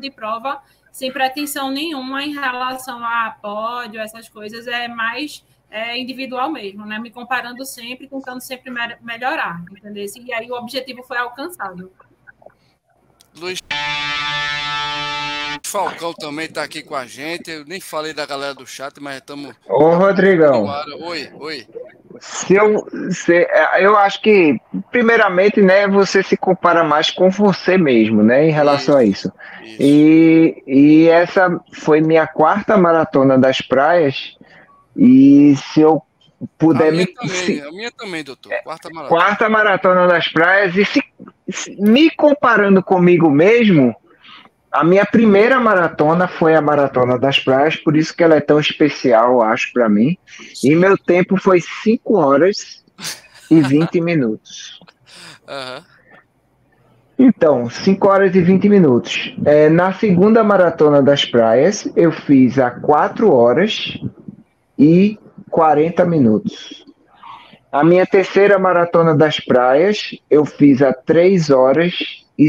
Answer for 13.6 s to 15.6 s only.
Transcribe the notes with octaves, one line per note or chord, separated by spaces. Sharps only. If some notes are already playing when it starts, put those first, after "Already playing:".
D4 A4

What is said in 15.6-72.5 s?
Falcão também está aqui com a gente. Eu nem falei da galera do chat, mas estamos. Ô, Rodrigão. Oi, oi. Se eu, se, eu acho que, primeiramente, né, você se compara mais com você mesmo, né, em relação isso, a isso. isso. E, e essa foi minha quarta maratona das praias. E se eu puder a minha me. Também, se, a minha também, doutor. Quarta maratona. Quarta maratona das praias. E se, se me comparando comigo mesmo a minha primeira maratona foi a Maratona das Praias, por isso que ela é tão especial, acho, para mim. E meu tempo foi 5 horas e 20 minutos. Uhum. Então, 5 horas e 20 minutos. É, na segunda Maratona das Praias, eu fiz a 4 horas e 40 minutos. A minha terceira Maratona das Praias, eu fiz a 3 horas e